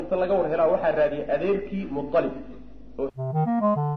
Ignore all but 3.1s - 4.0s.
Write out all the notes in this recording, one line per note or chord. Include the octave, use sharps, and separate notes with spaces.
C3
D#3
A#3
G#3
D3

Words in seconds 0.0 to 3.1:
inta laga war helaa waxaa raadiyay adeerkii mualib oo